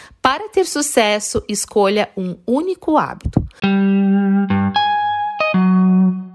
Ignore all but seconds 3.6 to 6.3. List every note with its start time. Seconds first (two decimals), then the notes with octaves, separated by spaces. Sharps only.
3.64 G3
4.50 G2
4.76 G#5
5.40 D#5
5.54 F#3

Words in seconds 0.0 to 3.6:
Para ter sucesso, escolha um único hábito.